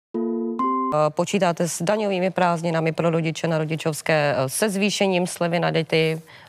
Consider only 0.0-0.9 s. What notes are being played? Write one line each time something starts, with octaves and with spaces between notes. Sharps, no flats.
A#3 F4 A4
C4 G4 C6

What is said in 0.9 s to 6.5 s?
počítáte s daňovými prázdninami pro rodiče na rodičovské, se zvýšením slevy na děti.